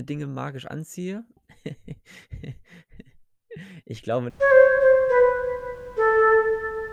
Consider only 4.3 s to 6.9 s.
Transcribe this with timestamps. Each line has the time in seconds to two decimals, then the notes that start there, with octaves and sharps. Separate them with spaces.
4.40 C#5
4.51 C5
4.81 C5
5.10 B4
5.97 A4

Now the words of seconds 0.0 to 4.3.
Dinge magisch anziehe? Ich glaube